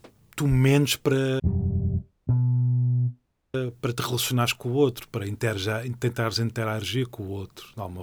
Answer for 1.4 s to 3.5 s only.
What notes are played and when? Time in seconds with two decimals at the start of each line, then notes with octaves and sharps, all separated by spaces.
1.44 E1 F#2 G3
2.29 B2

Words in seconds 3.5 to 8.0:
para te relacionares com o outro, para interja, tentares interagir com o outro, de alguma